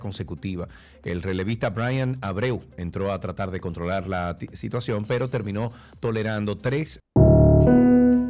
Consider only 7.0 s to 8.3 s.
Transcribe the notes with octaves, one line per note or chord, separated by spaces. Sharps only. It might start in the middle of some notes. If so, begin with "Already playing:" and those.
D1
B3